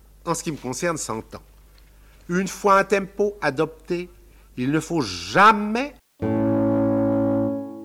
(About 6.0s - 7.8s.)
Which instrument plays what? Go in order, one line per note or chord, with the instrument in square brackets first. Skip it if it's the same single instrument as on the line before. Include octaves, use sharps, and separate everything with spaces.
[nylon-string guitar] A2 [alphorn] C#4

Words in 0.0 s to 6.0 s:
en ce qui me concerne 100 ans. Une fois un tempo adopté, il ne faut jamais